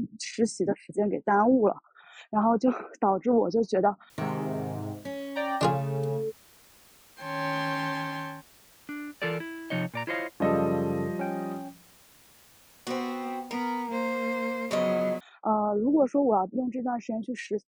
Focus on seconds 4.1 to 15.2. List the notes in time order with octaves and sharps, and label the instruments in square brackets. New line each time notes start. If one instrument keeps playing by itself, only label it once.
[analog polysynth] G#2 C3 [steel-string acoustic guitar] D#3
[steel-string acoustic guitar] C#4
[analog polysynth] D5 G5 A#5
[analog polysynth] C#3 [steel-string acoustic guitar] A3 [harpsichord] D4 F4 G#4
[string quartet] D#3 C#4 C#5 G5 A5 C6
[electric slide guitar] D4
E3 F4 A4 A#4 D5
E4
C3 F3 D#4 C#5 D#5
A#2 D5 A#5
E4 F4 C5 C#5 D#5 F5
[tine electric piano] F#2 C#3 A4 [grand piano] F3 G3 D#5
[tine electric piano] C#4 G5
[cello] B3 [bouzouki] C4 F#4
[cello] B3 [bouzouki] A#4
[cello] A#3 C5
[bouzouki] C#3 F3 D#5 [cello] F#3 B3